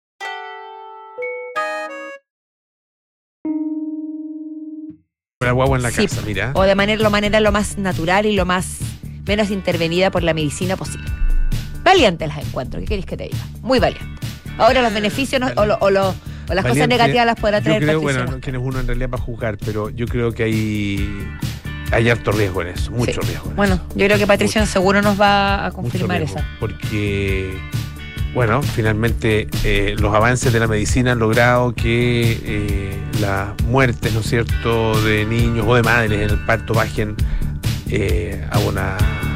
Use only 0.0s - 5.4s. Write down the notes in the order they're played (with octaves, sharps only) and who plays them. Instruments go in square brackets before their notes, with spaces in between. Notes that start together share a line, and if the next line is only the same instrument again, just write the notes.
[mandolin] G4 A4 F#5
[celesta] B4 C#7
[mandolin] B3 D#4 D#6 [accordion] D#5 G#5 [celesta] G#6
[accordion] C#5
[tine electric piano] D4 D#4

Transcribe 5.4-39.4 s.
una guagua en la Sí, casa, mira. O de manera, lo manera lo más natural y lo más menos intervenida por la medicina posible. Valientes las encuentro, ¿qué queréis que te diga? Muy valientes. Ahora los beneficios no- o, lo- o lo- o las cosas Valiente, negativas las podrá Yo traer creo, Patricia bueno, no, quién es uno en realidad para juzgar, pero yo creo que hay hay harto riesgo en eso, mucho Sí. riesgo. en Bueno, eso. yo creo que Patricio Mucho. seguro nos va a confirmar riesgo, esa. Porque, bueno, finalmente eh, los avances de la medicina han logrado que eh, las muertes, ¿no es cierto?, de niños o de madres en el parto bajen eh, a, una,